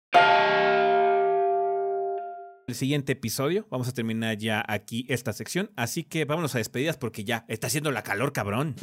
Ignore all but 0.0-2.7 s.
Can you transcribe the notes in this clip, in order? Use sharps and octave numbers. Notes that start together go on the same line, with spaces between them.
G4 D#5 F5 A5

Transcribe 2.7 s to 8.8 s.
el siguiente episodio. Vamos a terminar ya aquí esta sección. Así que vámonos a despedidas porque ya está haciendo la calor, cabrón.